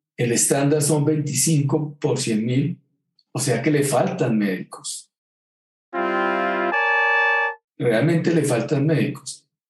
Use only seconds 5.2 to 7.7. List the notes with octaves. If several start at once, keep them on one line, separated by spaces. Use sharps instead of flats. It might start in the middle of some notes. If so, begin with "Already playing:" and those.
G3 C4 E4 F4
A#4 C#5 D5 G#5 A5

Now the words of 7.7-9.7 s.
Realmente le faltan médicos,